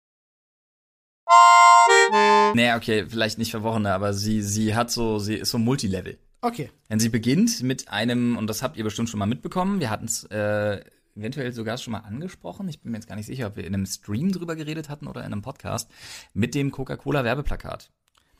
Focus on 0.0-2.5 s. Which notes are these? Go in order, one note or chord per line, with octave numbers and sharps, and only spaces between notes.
F5 A#5 C6
G4 A#4
G#3 A5